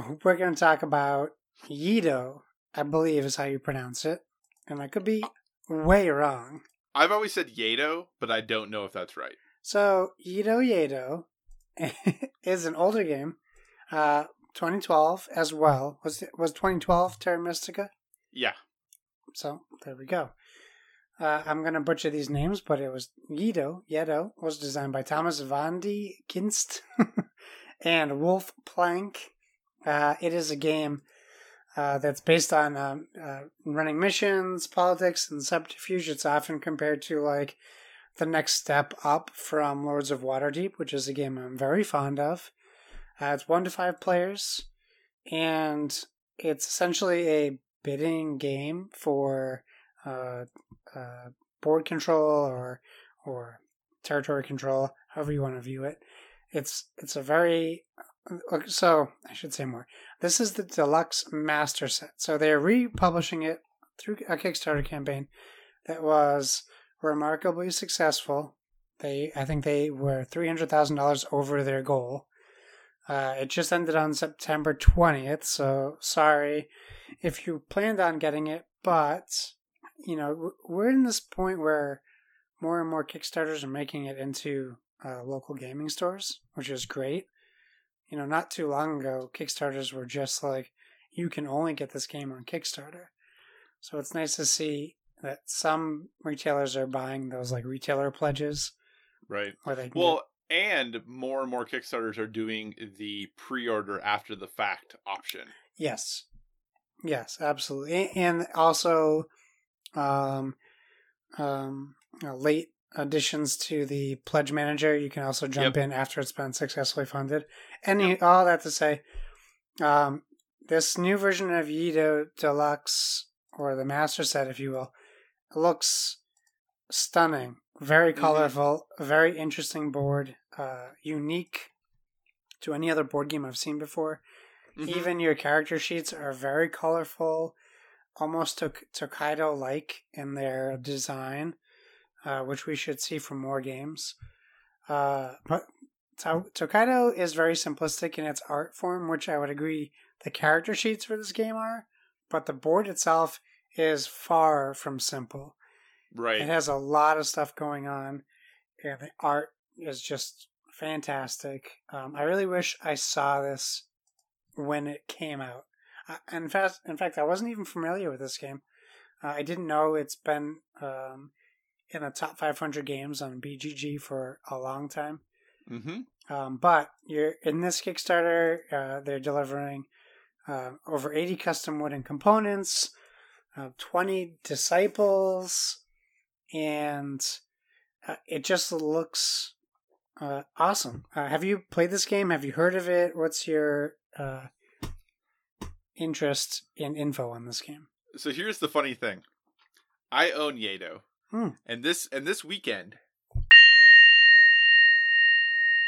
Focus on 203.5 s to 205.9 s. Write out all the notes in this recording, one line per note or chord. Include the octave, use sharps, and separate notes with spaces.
A#6 F7